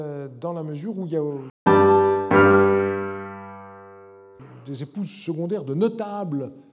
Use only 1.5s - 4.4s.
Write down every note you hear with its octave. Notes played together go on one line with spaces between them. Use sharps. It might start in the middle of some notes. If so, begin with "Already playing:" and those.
G2 G3 A5
G2 G3 F6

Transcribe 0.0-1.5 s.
dans la mesure où il y a